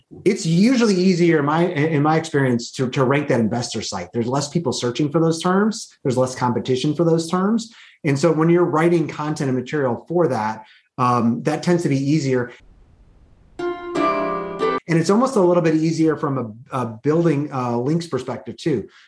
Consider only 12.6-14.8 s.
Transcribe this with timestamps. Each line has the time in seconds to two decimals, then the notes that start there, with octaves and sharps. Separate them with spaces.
13.59 F4
13.95 F3 G#3 D4 E4 G4
14.59 C4 G4 A4 B4